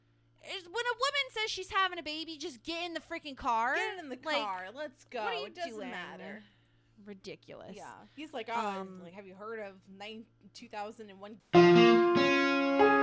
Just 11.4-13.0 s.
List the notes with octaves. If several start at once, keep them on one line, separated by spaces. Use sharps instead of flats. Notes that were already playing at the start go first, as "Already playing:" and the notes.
F3 F4
A#3
C#4
G#4